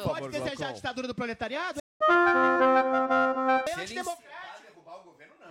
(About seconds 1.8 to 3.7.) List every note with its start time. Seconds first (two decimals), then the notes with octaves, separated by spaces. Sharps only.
2.01 D#5
2.09 F4 F5
2.26 G5
2.34 C4
2.42 F5
2.59 C4 C5
2.76 G5
2.84 C4
2.93 F5
3.09 C4 F5
3.35 C4
3.48 G5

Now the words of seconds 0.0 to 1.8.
não pode desejar a ditadura do proletariado?